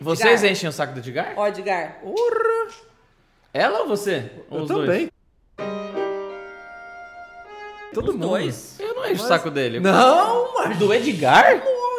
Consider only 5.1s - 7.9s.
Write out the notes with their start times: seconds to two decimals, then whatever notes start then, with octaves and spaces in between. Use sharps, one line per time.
5.59 G3 G#3 D#5
5.94 G3 D#4 G4
6.30 F5
7.48 G#4